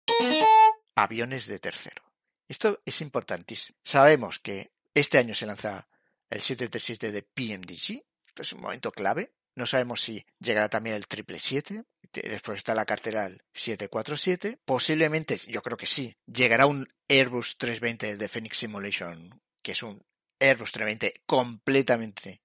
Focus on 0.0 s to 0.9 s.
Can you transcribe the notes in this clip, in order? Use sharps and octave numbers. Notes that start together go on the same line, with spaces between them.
A#4
B3
D#4
A4